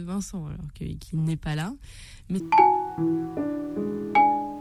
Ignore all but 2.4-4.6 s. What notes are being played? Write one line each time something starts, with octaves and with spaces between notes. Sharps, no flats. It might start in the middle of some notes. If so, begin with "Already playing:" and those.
Already playing: E3
A5
F#4 G#5
E3
D4
G#3
D4 G#5